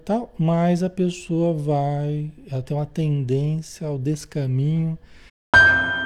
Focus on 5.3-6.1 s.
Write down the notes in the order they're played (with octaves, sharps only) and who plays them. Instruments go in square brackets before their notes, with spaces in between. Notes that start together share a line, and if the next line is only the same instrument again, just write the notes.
[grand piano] G6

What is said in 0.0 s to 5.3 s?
tal. Mas a pessoa vai, ela tem uma tendência ao descaminho,